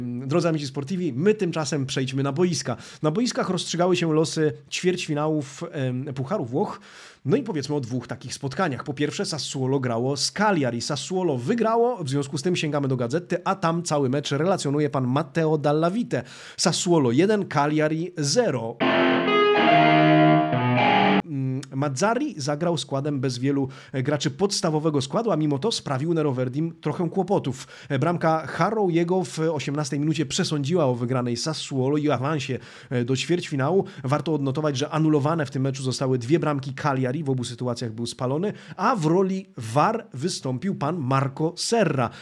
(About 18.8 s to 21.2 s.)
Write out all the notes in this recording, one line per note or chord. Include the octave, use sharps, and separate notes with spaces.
A3 C4 F4
G#4
A#3 B3 D#4 E4 G#5
D#3 F5
B2
D3 G3 G#4 F5 G5 G#5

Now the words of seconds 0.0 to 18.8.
Drodzy amici sportivi, my tymczasem przejdźmy na boiska. Na boiskach rozstrzygały się losy ćwierćfinałów Pucharu Włoch. No i powiedzmy o dwóch takich spotkaniach. Po pierwsze Sassuolo grało z Cagliari. Sassuolo wygrało, w związku z tym sięgamy do gazety, a tam cały mecz relacjonuje pan Matteo Dallavite. Sassuolo 1, Cagliari 0.